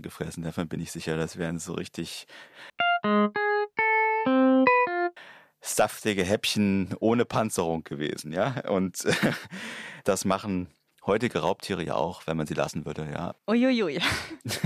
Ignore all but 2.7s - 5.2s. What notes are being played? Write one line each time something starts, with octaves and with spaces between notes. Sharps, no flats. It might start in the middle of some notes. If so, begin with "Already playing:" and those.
F5
G#3
G#4
A4
C4
B4
F4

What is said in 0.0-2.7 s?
gefressen. Davon bin ich sicher, das wären so richtig